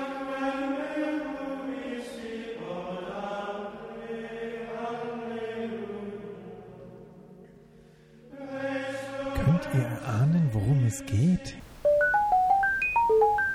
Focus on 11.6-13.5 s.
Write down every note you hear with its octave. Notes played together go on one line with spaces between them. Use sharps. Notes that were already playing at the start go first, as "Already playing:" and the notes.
D5
F#6
G#5
F#5
G5
G6
D#7
A#5
A4
G#5
G6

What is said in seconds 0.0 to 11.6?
Es geht